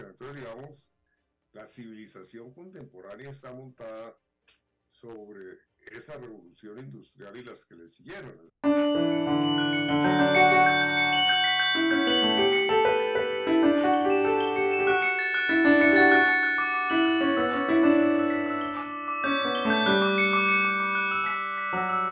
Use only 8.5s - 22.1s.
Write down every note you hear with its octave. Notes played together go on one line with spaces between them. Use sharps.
D4 F#6
F#7
E3 F#6
C#7
D3 F#7
F#7
F#6
C#7
D3 G7
F#3 G6
D4 G6
F#4 C#7
F#4 C#7
G6
G6
C#7
F#7
G6
B6
G6
E4 G6
C#4 G6
B3 F#7
A3 G6
G4 C#7
C#7
A4 C#7
B4 C#7
A6
B4 C#7
C#7
E4 A6
D4 G6
F#4 G7
G7
G4
E7
A4 G6
G7
G4 C#7
E7
G4
F#4 F#6
C#7
A6
F#6
E4 A6
D4 A6
E4 C#7
G4
F#4 A6
F#4 F#6
C#7
F#6
D6
D6
E4 F#7
F#6
C#4 D6
B3 E6
C#4 E6
E4 B6
D4 E7
E6
E6
B6
E6
G7
D6
D6
D6
C#4 G6
D6
B3
G7
A3
G6
G3 F#6
D6
C#7
D6
C#7
D6
D6
F#6
E6
B6
B6
B6
F#3 E6
E6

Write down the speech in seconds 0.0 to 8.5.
Entonces, digamos, la civilización contemporánea está montada sobre esa revolución industrial y las que le siguieron.